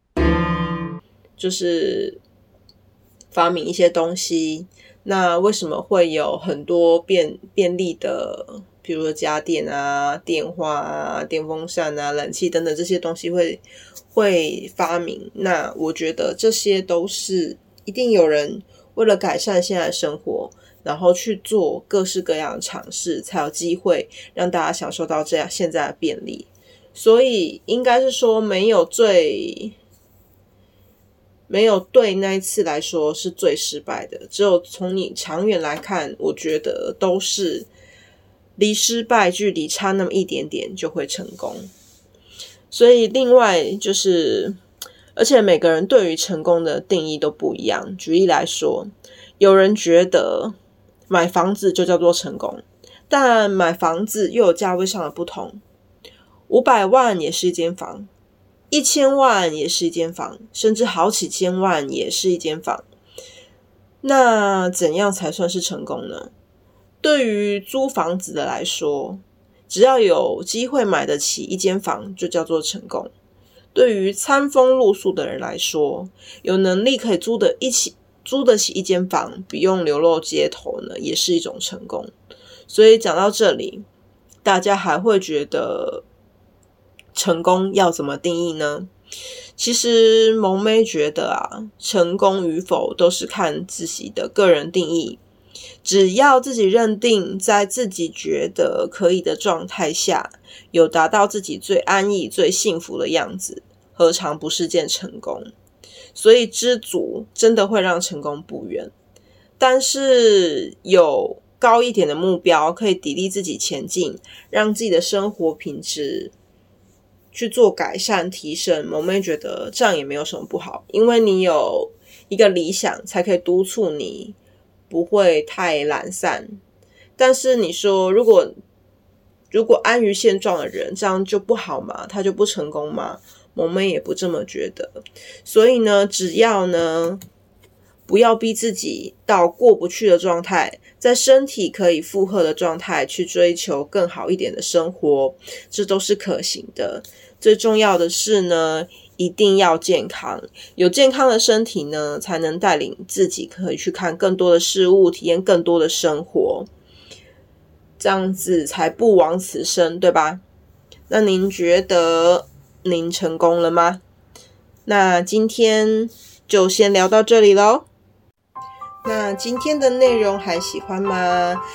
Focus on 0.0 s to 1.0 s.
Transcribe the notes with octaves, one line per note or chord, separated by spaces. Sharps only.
D2 D3 E3 F3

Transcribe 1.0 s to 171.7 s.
就是发明一些东西？那为什么会有很多便便利的，比如说家电啊、电话啊、电风扇啊、冷气等等这些东西会会发明？那我觉得这些都是一定有人为了改善现在生活，然后去做各式各样的尝试，才有机会让大家享受到这样现在的便利。所以应该是说没有最。没有对那一次来说是最失败的，只有从你长远来看，我觉得都是离失败距离差那么一点点就会成功。所以另外就是，而且每个人对于成功的定义都不一样。举例来说，有人觉得买房子就叫做成功，但买房子又有价位上的不同，五百万也是一间房。一千万也是一间房，甚至好几千万也是一间房。那怎样才算是成功呢？对于租房子的来说，只要有机会买得起一间房，就叫做成功。对于餐风露宿的人来说，有能力可以租得一起租得起一间房，不用流落街头呢，也是一种成功。所以讲到这里，大家还会觉得，成功要怎么定义呢？其实萌妹觉得啊，成功与否都是看自己的个人定义。只要自己认定在自己觉得可以的状态下，有达到自己最安逸、最幸福的样子，何尝不是件成功？所以知足真的会让成功不远。但是有高一点的目标，可以砥砺自己前进，让自己的生活品质。去做改善提升，萌咩觉得这样也没有什么不好，因为你有一个理想，才可以督促你不会太懒散。但是你说，如果如果安于现状的人，这样就不好吗？他就不成功吗？我们也不这么觉得。所以呢，只要呢，不要逼自己到过不去的状态，在身体可以负荷的状态去追求更好一点的生活，这都是可行的。最重要的是呢，一定要健康。有健康的身体呢，才能带领自己可以去看更多的事物，体验更多的生活，这样子才不枉此生，对吧？那您觉得，您成功了吗？那今天就先聊到这里喽。那今天的内容还喜欢吗？